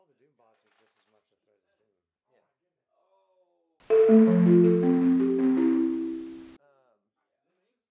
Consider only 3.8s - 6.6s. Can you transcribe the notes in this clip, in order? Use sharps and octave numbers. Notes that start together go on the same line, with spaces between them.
A4
A3
F3
F4
A4
C4
C4
G4
C4
E4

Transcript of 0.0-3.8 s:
the Doom bots are just as much a threat as Doom. Oh Yeah. Oh.